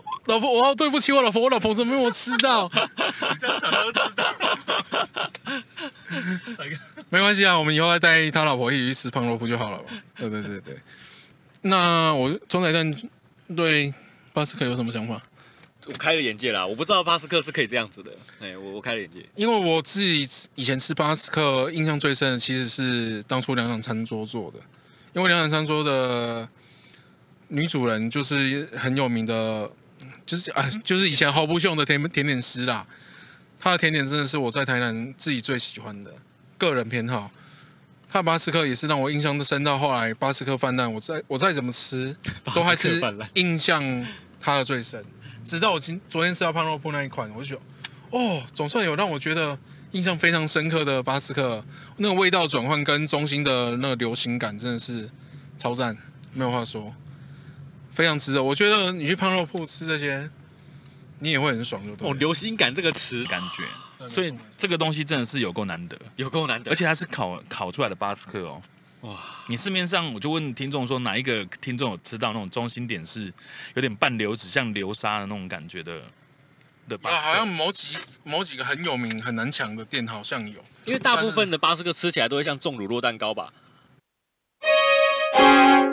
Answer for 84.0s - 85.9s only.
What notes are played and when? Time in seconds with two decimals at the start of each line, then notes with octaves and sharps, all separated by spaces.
84.64 C#5 D#5
85.33 C#4 F#4 G#4 C5 G5 G#5